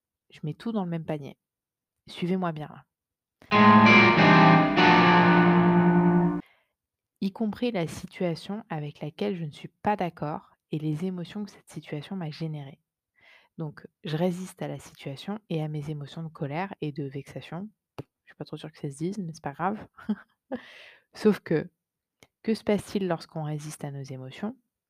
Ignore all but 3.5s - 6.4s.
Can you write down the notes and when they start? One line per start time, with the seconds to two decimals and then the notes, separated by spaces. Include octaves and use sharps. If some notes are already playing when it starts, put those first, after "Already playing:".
3.52 A2 G#3
3.86 F#3 A#3 C4 F4 D5
4.17 E3 G3 C4 D4 D#4
4.77 F3 F#3 D4 F#4 A#4 D5